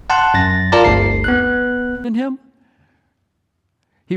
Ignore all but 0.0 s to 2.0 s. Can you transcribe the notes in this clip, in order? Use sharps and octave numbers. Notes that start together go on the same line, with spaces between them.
F#5 A5 C6 F#6
F#2 A6 A#6
F4 A#4 D5 A5 A#5
G1 D2 C7
B3 F#6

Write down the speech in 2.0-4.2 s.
in him? He